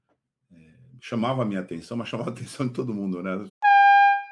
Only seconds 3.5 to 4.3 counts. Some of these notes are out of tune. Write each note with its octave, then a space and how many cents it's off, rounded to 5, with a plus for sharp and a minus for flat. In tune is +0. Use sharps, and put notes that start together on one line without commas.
G5 +40